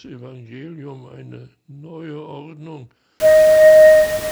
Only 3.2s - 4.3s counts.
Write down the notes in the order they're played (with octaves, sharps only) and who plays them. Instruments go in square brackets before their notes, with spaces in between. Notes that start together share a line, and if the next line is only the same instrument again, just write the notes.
[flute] D#5